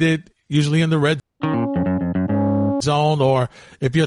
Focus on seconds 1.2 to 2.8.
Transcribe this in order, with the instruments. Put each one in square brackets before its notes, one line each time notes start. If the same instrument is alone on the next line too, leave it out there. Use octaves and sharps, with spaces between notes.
[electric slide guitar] D#3 [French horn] C#4
[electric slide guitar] A#2
F2
F#2
F2
F#2
[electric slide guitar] G#2 [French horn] C#4